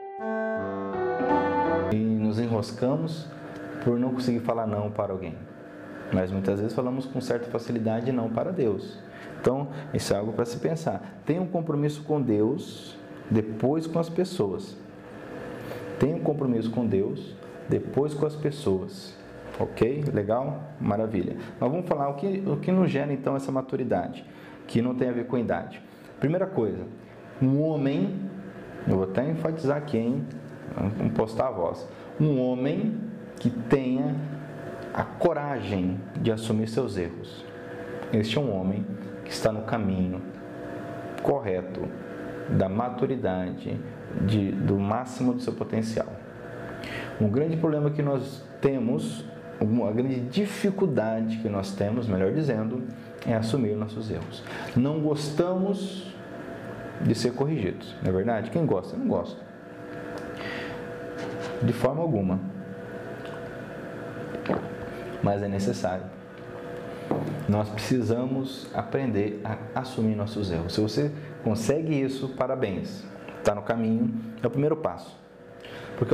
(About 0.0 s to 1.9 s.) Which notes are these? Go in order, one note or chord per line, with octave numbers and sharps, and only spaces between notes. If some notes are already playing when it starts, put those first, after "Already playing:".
Already playing: G4
A3
G2
E3 F#4
C4
F#2 D4
F#2 E4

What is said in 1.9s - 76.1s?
nos enroscamos por não conseguir falar não para alguém? Mas muitas vezes falamos com certa facilidade não para Deus. Então, isso é algo para se pensar. Tenha um compromisso com Deus, depois com as pessoas. Tenha um compromisso com Deus, depois com as pessoas. Ok? Legal? Maravilha. Mas vamos falar o que, o que nos gera então essa maturidade, que não tem a ver com a idade. Primeira coisa, um homem, eu vou até enfatizar aqui, hein? Vamos postar a voz. Um homem que tenha a coragem de assumir seus erros. Este é um homem que está no caminho correto da maturidade, de, do máximo do seu potencial. Um grande problema que nós temos, uma grande dificuldade que nós temos, melhor dizendo, é assumir nossos erros. Não gostamos de ser corrigidos, não é verdade? Quem gosta, não gosta. De forma alguma mas é necessário. Nós precisamos aprender a assumir nossos erros. Se você consegue isso, parabéns. Está no caminho, é o primeiro passo. Porque